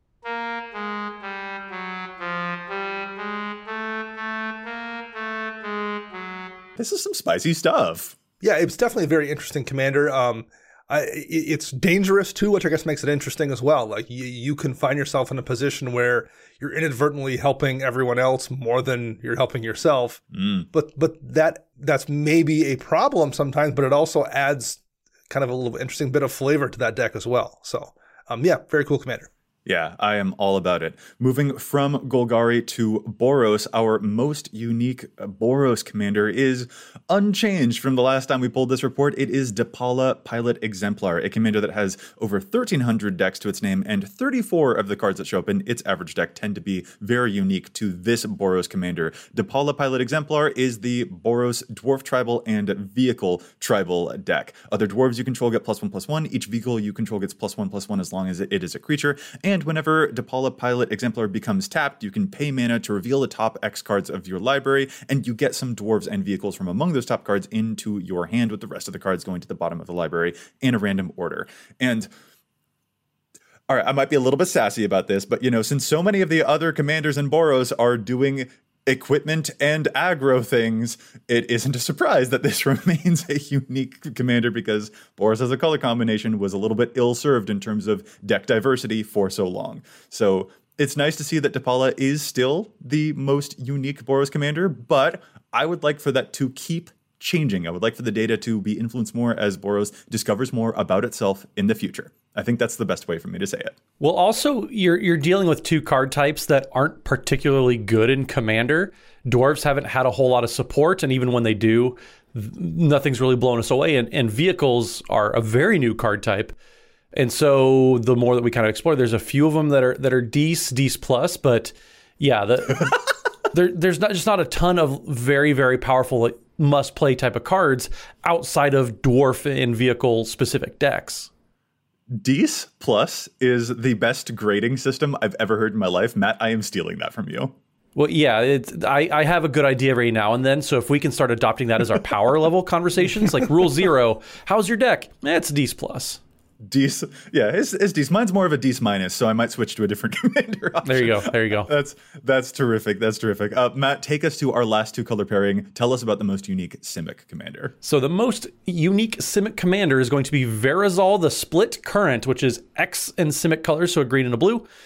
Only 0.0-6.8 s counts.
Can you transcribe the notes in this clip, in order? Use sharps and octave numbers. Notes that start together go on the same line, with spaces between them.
A#3
G#3
G3
F#3
F3
G3
G#3
A3
A3
A#3
A3
G#3
F#3